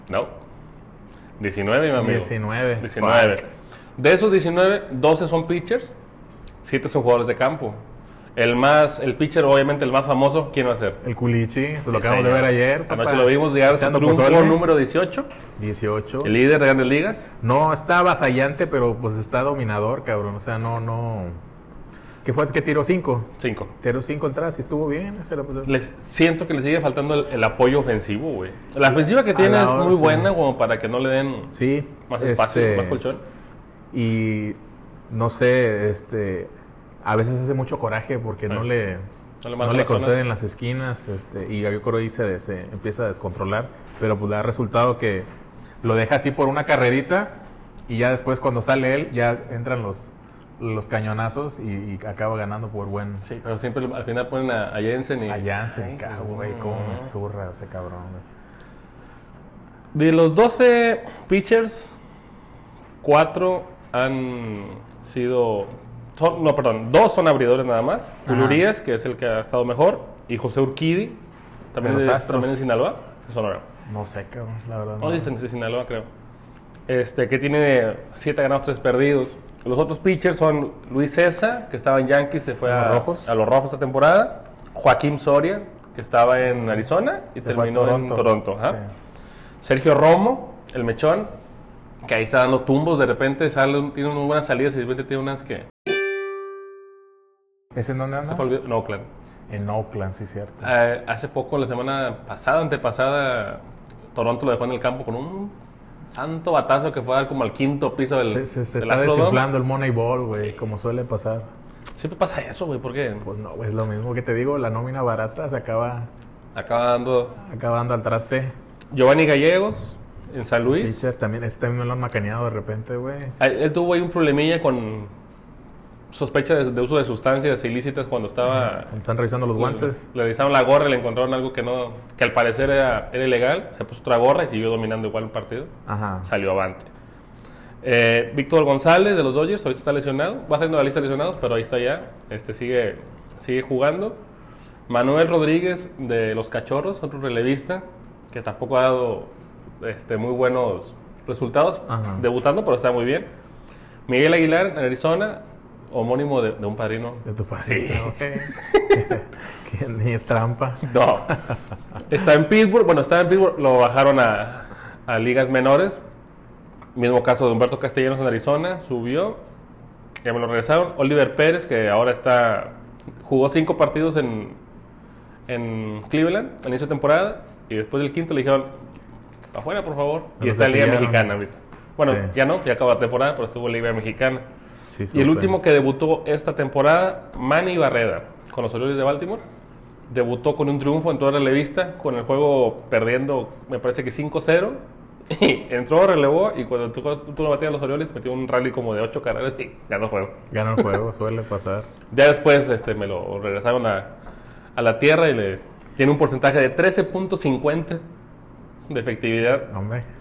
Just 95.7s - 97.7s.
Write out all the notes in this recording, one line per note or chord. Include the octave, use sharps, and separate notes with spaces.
G4 D5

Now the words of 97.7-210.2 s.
¿Ese en dónde anda? en Oakland. En Oakland, sí, cierto. Eh, hace poco, la semana pasada, antepasada, Toronto lo dejó en el campo con un santo batazo que fue a dar como al quinto piso del, Se, se- se del está Astrodome. desinflando el Moneyball, güey, como suele pasar. Siempre pasa eso, güey, porque Pues no, güey, es lo mismo que te digo, la nómina barata se acaba, acaba dando acaba dando al traste. Giovanni Gallegos en San Luis. Pitcher también, este también me lo han macaneado de repente, güey. Ah, Él tuvo ahí un problemilla con sospecha de, de uso de sustancias ilícitas cuando estaba Cuando están revisando los guantes. Le revisaron la gorra y le encontraron algo que no, que al parecer era, era ilegal. Se puso otra gorra y siguió dominando igual el partido. Ajá. Salió avante. Eh, Víctor González de los Dodgers, ahorita está lesionado. Va saliendo la lista de lesionados, pero ahí está ya. Este sigue, sigue jugando. Manuel Rodríguez de los Cachorros, otro relevista, que tampoco ha dado este, muy buenos resultados Ajá. debutando, pero está muy bien. Miguel Aguilar en Arizona, homónimo de, de un padrino. De tu padre. que ni es trampa. No. Está en Pittsburgh. Bueno, estaba en Pittsburgh. Lo bajaron a, a ligas menores. Mismo caso de Humberto Castellanos en Arizona. Subió. Ya me lo regresaron. Oliver Pérez, que ahora está. Jugó cinco partidos en, en Cleveland al inicio de temporada. Y después del quinto le dijeron: Afuera, por favor. Me Y está en Liga. Mexicana ahorita. Bueno, Sí. ya no, ya acaba la temporada, pero estuvo en Liga Mexicana. Sí, Y el último que debutó esta temporada, Manny Barreda, con los Orioles de Baltimore. Debutó con un triunfo, entró a relevista, con el juego perdiendo, me parece que 5-0. Y entró, relevó, y cuando tú, tú lo batías a los Orioles, metió un rally como de 8 carreras y ganó el juego. Gana el juego, suele pasar. Ya después este, me lo regresaron a, a la tierra y le tiene un porcentaje de 13.50 de efectividad Hombre,